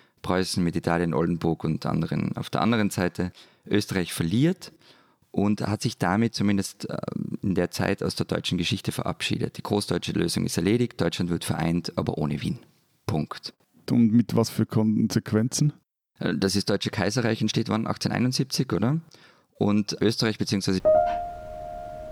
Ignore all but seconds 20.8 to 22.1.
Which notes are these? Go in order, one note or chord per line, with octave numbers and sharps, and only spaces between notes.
D#5
F5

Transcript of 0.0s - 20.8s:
Preußen mit Italien, Oldenburg und anderen auf der anderen Seite. Österreich verliert und hat sich damit zumindest äh, in der Zeit aus der deutschen Geschichte verabschiedet. Die großdeutsche Lösung ist erledigt, Deutschland wird vereint, aber ohne Wien. Punkt. Und mit was für Konsequenzen? Äh, das ist Deutsche Kaiserreich entsteht wann? 1871, oder? Und Österreich bzw.